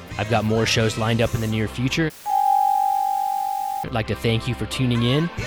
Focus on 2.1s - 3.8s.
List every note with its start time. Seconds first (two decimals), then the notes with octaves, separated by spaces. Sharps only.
2.26 G5 G#5